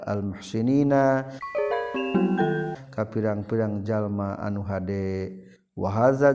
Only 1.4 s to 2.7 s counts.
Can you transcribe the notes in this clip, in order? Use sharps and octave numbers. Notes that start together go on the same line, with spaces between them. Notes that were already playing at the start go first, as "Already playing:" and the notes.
C#6 B6
G#4 C#5 D5
A#4 F5 B5 G#6
C4 G4 E7 F7
F#3 G3 B3 E4 F#4
D#3 F4 A4 G5 G6